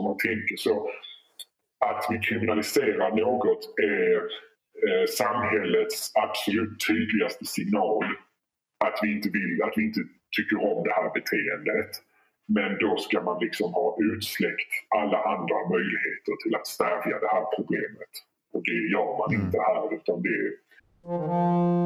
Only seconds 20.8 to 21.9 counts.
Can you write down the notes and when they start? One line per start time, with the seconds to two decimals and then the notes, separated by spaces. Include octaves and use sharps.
21.06 F3
21.16 D#3
21.25 F3